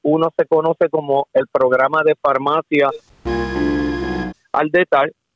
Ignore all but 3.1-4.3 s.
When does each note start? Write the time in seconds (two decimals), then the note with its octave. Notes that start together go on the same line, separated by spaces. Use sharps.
3.25 C2 A#2 F4 G#6
3.54 D2
4.02 B1